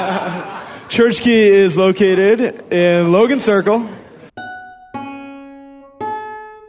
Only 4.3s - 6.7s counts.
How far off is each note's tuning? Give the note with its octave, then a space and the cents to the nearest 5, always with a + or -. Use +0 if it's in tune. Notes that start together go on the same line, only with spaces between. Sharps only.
F#5 +0
C#4 -5
A4 -40